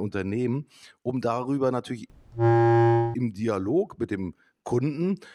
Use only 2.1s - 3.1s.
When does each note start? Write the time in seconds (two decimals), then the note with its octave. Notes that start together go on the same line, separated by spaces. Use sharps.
2.35 A#2